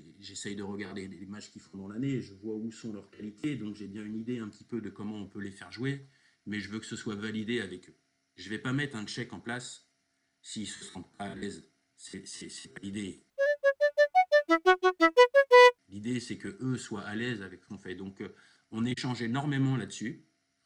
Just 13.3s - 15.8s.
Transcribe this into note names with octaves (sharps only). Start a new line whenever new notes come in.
C#5
D5
C#5
D5
D5
F#5
D5
E4
F#4
F#4
E4
B4
C#5
B4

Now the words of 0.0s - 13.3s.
j'essaye de regarder les matchs qu'ils font dans l'année, je vois où sont leurs qualités, donc j'ai bien une idée un petit peu de comment on peut les faire jouer, mais je veux que ce soit validé avec eux. Je ne vais pas mettre un check en place s'ils se sentent pas à l'aise. C'est l'idée.